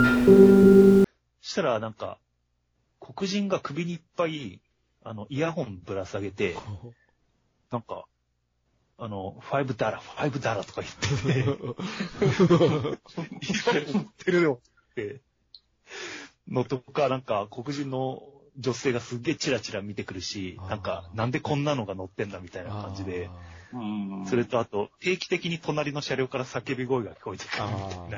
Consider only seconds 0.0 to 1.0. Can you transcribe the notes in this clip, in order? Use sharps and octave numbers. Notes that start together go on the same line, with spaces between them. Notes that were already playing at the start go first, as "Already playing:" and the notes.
Already playing: B2 F6
G3
G3